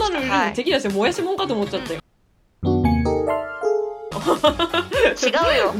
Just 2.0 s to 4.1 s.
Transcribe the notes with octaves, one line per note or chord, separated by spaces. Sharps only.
F#2 D#3 B3 D4 F#4
D#2 C3 A#3 G#5 C#7
D#4 G4 A4 A#4 D#5
D5 E5 A5 C6 F6
G#4 A4 F5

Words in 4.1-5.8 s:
違うよ。